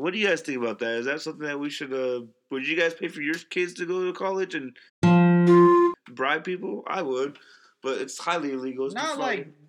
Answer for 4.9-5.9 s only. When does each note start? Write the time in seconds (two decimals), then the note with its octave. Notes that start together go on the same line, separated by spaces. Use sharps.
5.03 F3
5.47 F4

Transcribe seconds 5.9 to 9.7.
bribe people? I would, but it's highly illegal. It's Not like